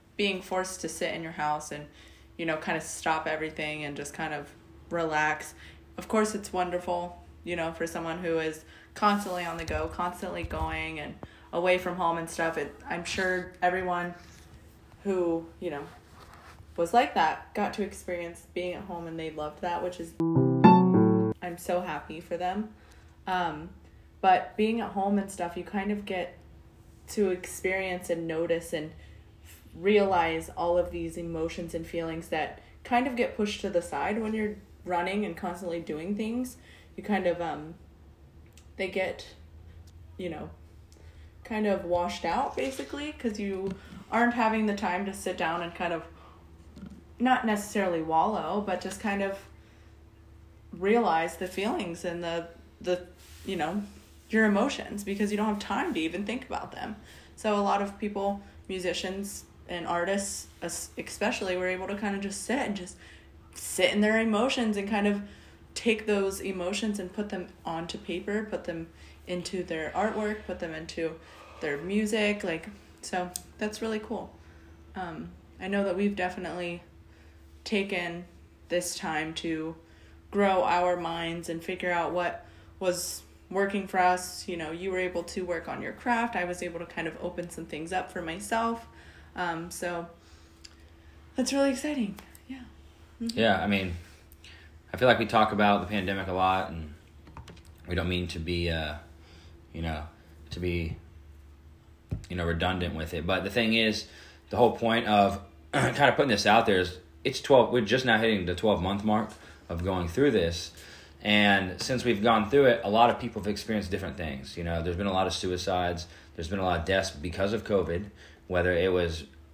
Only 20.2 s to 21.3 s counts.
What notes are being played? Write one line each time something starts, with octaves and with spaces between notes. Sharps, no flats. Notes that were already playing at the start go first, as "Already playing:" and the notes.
Already playing: E3
C3
F#3 A5
A2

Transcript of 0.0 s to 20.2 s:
being forced to sit in your house and, you know, kind of stop everything and just kind of relax. Of course, it's wonderful, you know, for someone who is constantly on the go, constantly going and away from home and stuff. It, I'm sure everyone who, you know, was like that got to experience being at home and they loved that, which is,